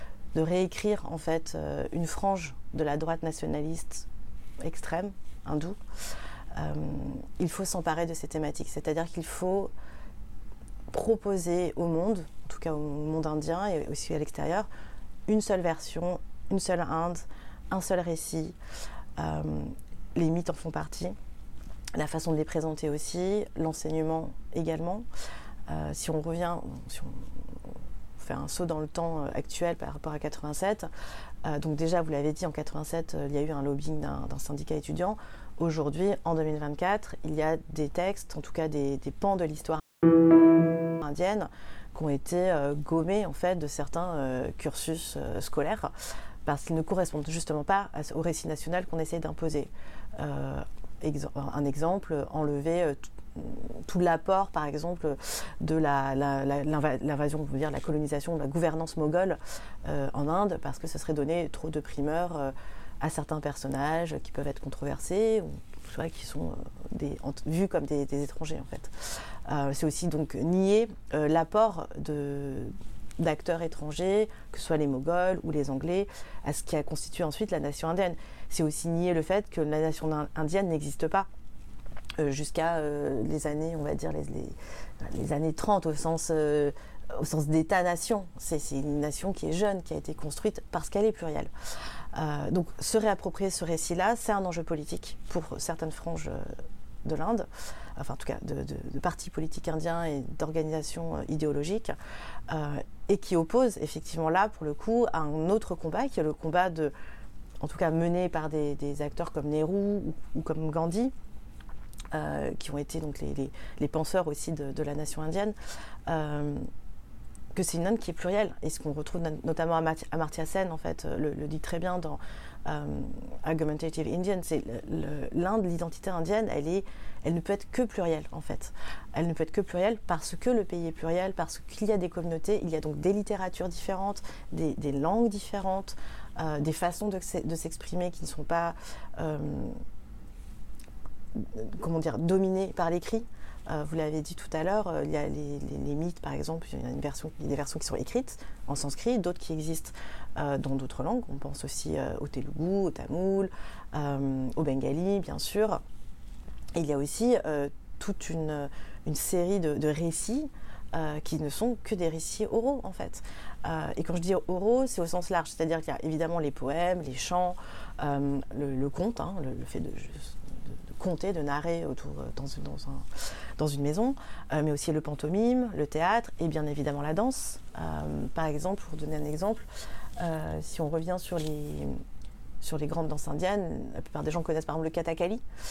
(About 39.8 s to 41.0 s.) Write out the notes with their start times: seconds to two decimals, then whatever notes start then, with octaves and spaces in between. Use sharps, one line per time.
40.03 E3
40.31 E4
40.58 E3